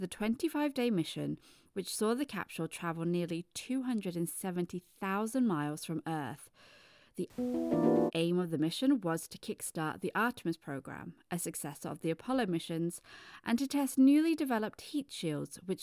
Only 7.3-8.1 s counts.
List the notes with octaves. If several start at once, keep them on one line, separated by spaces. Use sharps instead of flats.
B3
E4
E3 A#3 D4 F4 A#4 D5
A#3 D4 F#4 G#4 B4
F4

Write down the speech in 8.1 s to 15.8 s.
aim of the mission was to kickstart the Artemis program, a successor of the Apollo missions, and to test newly developed heat shields which